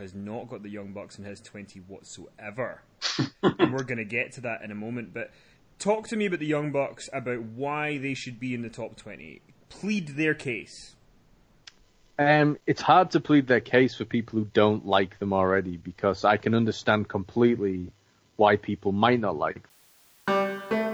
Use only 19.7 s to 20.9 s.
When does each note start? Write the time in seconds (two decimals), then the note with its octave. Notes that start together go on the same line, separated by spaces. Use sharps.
20.28 G3
20.71 A3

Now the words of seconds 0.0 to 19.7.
has not got the Young Bucks in his twenty whatsoever. and we're going to get to that in a moment. But talk to me about the Young Bucks about why they should be in the top twenty. Plead their case. Um, it's hard to plead their case for people who don't like them already because I can understand completely why people might not like